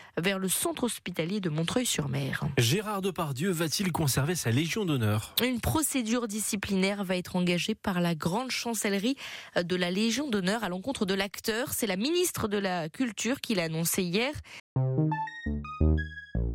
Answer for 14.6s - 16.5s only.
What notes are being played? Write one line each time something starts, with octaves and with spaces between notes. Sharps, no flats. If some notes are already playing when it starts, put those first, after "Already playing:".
C3
D#3
A5
A#6
D2
D#6
D#2
G#6
A#1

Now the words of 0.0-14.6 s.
vers le centre hospitalier de Montreuil-sur-Mer. Gérard Depardieu va-t-il conserver sa Légion d'honneur? Une procédure disciplinaire va être engagée par la grande chancellerie de la Légion d'honneur à l'encontre de l'acteur. C'est la ministre de la Culture qui l'a annoncé hier,